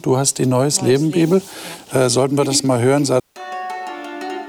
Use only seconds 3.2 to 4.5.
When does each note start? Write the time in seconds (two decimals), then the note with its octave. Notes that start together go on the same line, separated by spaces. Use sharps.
3.36 F#4 D5
3.52 C#5
3.70 A4
3.87 D4 F4
4.04 F4
4.21 F#4
4.30 F4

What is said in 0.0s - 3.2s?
du hast die Neues, Neues Leben Bibel, äh, sollten wir das mal hören. Sei